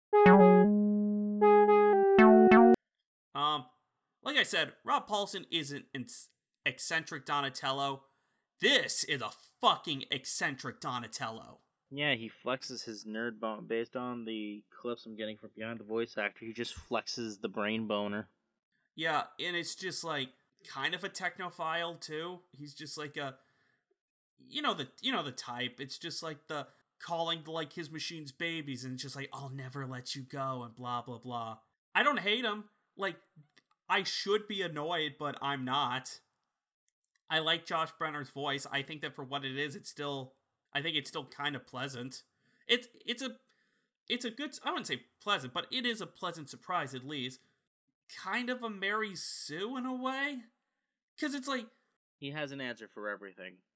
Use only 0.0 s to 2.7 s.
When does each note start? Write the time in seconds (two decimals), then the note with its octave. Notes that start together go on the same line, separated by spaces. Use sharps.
0.13 G#4
0.26 F#3
0.33 G3
0.39 F#3 G#4
0.64 G#3
1.41 G#4
1.68 G#4
1.93 G4
2.18 A3 F#4
2.51 A3
2.57 A#3